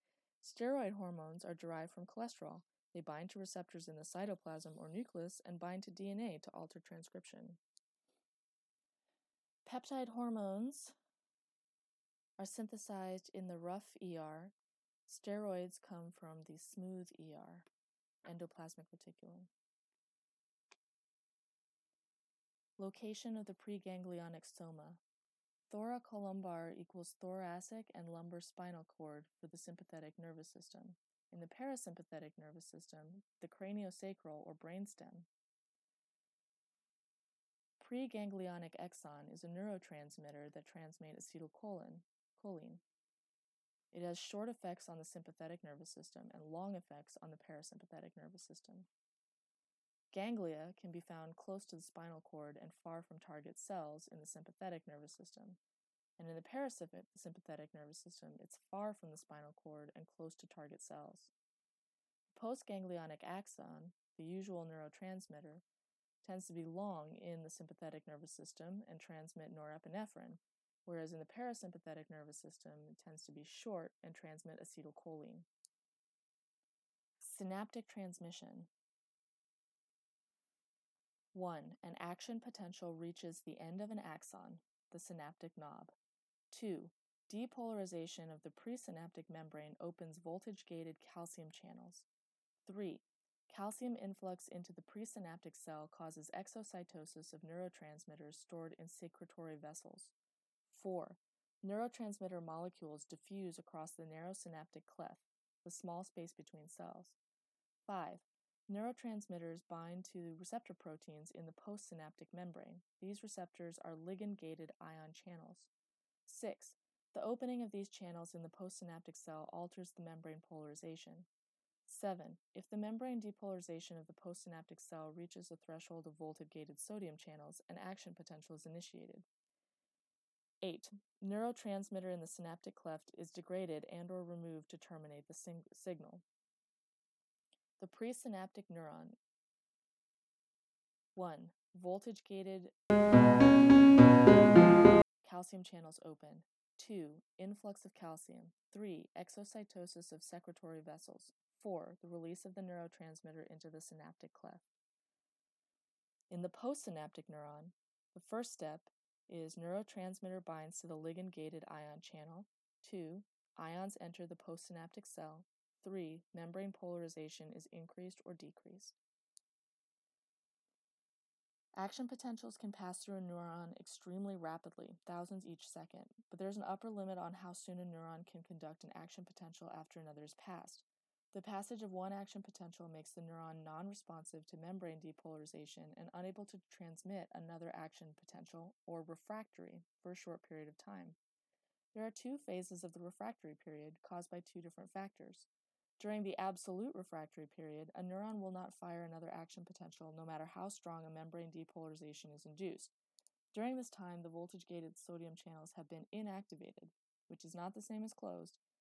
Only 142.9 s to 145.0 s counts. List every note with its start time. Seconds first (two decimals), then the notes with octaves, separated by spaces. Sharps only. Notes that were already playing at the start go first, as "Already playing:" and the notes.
Already playing: G#3
143.12 B2
143.40 C#4
143.70 C#4
143.98 B2
144.27 G#3
144.56 F3
144.85 G#3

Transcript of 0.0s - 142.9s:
Steroid hormones are derived from cholesterol. They bind to receptors in the cytoplasm or nucleus and bind to DNA to alter transcription. Peptide hormones are synthesized in the rough ER. Steroids come from the smooth ER, endoplasmic reticulum. Location of the preganglionic soma. Thoracolumbar equals thoracic and lumbar spinal cord for the sympathetic nervous system. In the parasympathetic nervous system, the craniosacral or brainstem. Preganglionic axon is a neurotransmitter that transmits acetylcholine. Choline. It has short effects on the sympathetic nervous system and long effects on the parasympathetic nervous system. Ganglia can be found close to the spinal cord and far from target cells in the sympathetic nervous system, and in the parasympathetic sympathetic nervous system, it's far from the spinal cord and close to target cells. The postganglionic axon, the usual neurotransmitter, tends to be long in the sympathetic nervous system and transmit norepinephrine, whereas in the parasympathetic nervous system, it tends to be short and transmit acetylcholine. Synaptic transmission. 1. An action potential reaches the end of an axon, the synaptic knob. 2. Depolarization of the presynaptic membrane opens voltage gated calcium channels. 3. Calcium influx into the presynaptic cell causes exocytosis of neurotransmitters stored in secretory vessels. 4. Neurotransmitter molecules diffuse across the narrow synaptic cleft, the small space between cells. 5. Neurotransmitters bind to receptor proteins in the postsynaptic membrane. These receptors are ligand gated ion channels. 6. The opening of these channels in the postsynaptic cell alters the membrane polarization. 7. If the membrane depolarization of the postsynaptic cell reaches the threshold of voltage gated sodium channels, an action potential is initiated. 8. Neurotransmitter in the synaptic cleft is degraded and or removed to terminate the sing- signal. The presynaptic neuron 1. Voltage gated